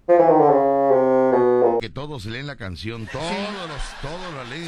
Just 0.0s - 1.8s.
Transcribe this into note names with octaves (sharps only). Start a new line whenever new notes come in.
F3
E3
D#3
D3
C#3
C3
B2
A#2